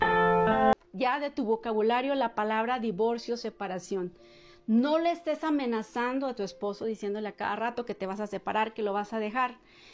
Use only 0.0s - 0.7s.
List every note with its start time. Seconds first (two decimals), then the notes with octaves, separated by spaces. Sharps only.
0.02 F3 A4 A5
0.47 A3 C4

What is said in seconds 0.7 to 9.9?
ya de tu vocabulario la palabra divorcio, separación. No le estés amenazando a tu esposo diciéndole a cada rato que te vas a separar, que lo vas a dejar.